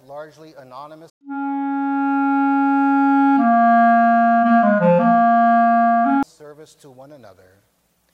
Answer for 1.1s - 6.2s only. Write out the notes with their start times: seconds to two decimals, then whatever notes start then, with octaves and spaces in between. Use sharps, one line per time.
1.24 C#4
3.38 A#3
4.45 A#3
4.63 G#3
4.80 F3
4.99 A#3
6.06 C#4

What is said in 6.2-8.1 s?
service to one another,